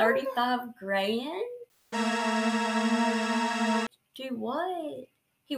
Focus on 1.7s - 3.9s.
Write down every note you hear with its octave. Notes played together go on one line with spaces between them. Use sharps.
A3 A#3 E5 A#5 G#6 E7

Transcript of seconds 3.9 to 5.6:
Do what? He